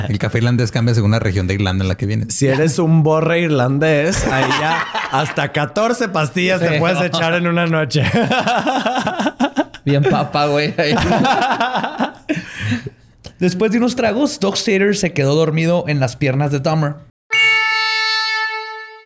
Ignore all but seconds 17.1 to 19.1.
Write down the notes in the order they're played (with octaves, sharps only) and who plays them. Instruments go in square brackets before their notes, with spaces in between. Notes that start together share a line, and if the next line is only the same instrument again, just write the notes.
[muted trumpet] A4 [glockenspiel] C#7 F7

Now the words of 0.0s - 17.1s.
El café irlandés cambia según la región de Irlanda en la que vienes. Si eres un borre irlandés, ahí ya hasta 14 pastillas te puedes echar en una noche. Bien papa, güey. Después de unos tragos, Doc Stater se quedó dormido en las piernas de Dahmer,